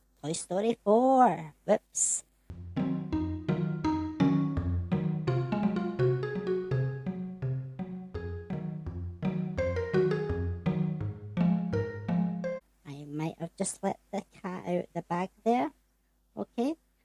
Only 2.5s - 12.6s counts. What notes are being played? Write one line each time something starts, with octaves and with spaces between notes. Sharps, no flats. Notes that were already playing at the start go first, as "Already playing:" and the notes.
Already playing: F2
D#3 F#3 C4
F2 D#4
D#3 F#3 F4
F2 D#4
D#3 F#3 C#4
F2
D#3 F#3
C3 F4
G#3
F#3
F4
C3 F#4
G#4
F#3
F#4
C3 G#4
F#3
C3
F#3
F2 G#4
D#3 F#3
F2
D#3 F#3
F2 C5
A#4
D#3 F#3 F#4
G#4
F2
D#3 F#3
G#2
F3 G#3
G#2 A#4
F3 G#3
C5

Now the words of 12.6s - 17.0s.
I might have just let the cat out the bag there. Okay.